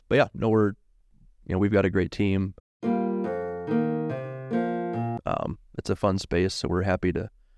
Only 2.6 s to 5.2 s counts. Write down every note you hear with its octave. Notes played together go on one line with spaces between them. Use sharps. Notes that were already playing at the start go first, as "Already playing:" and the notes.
G3 A#3 F4
F2
D#3 A#3
C3
F3 A#3
A#2